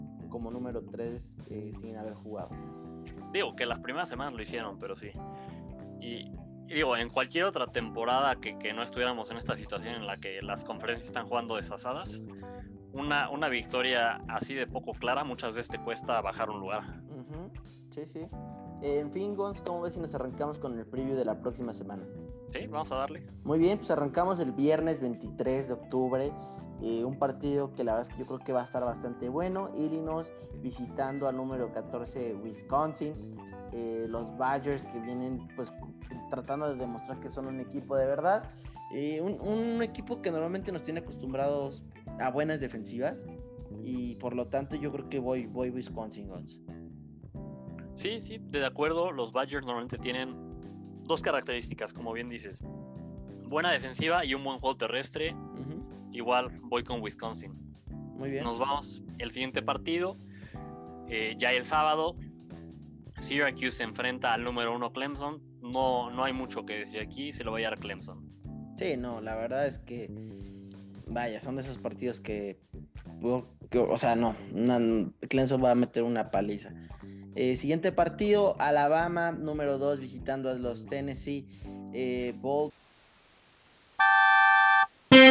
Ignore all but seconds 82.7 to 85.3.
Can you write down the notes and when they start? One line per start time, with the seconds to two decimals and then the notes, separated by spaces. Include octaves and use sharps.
84.00 G5 A5 D6
85.12 C4